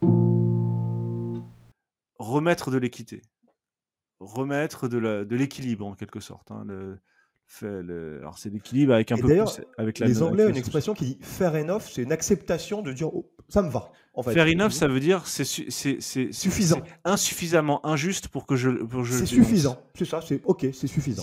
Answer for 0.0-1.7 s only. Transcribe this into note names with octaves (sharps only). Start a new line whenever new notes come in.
A#2 F3